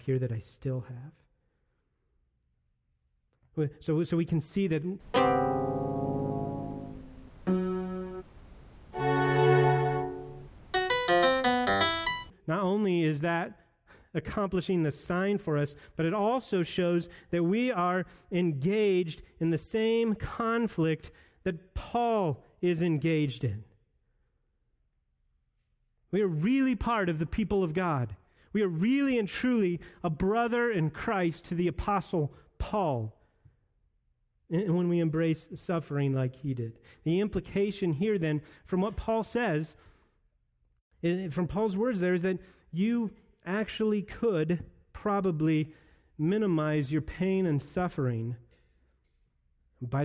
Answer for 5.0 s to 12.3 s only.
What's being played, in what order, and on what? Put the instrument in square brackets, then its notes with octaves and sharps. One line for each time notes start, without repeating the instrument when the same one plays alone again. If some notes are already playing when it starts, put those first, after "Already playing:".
[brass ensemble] G#1 C#3 [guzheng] B3 C4 G4
[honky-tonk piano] F#3
[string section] C#3 F#4 A4
[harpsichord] F#4
B4
F3
C4
B3
G2
E4
B5